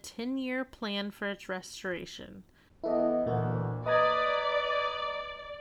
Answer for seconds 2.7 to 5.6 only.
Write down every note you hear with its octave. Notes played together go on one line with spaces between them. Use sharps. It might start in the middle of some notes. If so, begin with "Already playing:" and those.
E3 B3 E4 A4 D#5
D2 A#2 E3 A#3 F#4
B4 D5 D#5 A#5 D#6 G#6